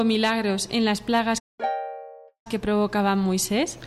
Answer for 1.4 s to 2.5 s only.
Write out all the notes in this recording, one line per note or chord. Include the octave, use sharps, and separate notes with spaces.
A#4 C#5 D#5 G5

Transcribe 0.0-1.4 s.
milagros en las plagas